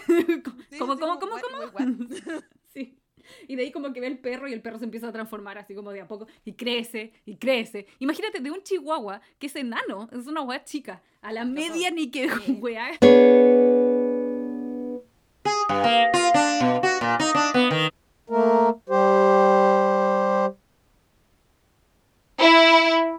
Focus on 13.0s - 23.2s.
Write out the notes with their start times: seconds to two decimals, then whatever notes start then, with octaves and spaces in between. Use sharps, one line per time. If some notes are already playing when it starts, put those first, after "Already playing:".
13.02 B3 D4 G#4 C#5
15.45 G#4
15.69 G2
15.84 A#3
16.14 F4
16.34 D4
16.60 B2
16.83 F#4
17.01 A#2
17.20 D#4
17.35 D4
17.54 B3
17.71 D#3
18.30 A3 A#3 A#4
18.90 G3 G4 C5
22.40 E4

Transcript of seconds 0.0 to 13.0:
Sí, ¿Cómo, sí, cómo, como, cómo, what, cómo? wait, what? Sí. Y de ahí como que ve el perro y el perro se empieza a transformar así como de a poco y crece y crece. Imagínate de un chihuahua que es enano, es una weá chica, a la media ni que weá.